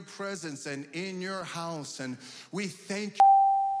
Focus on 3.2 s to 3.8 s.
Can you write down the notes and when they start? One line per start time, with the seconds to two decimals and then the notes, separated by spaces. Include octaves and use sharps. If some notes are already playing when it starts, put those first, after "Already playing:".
Already playing: G5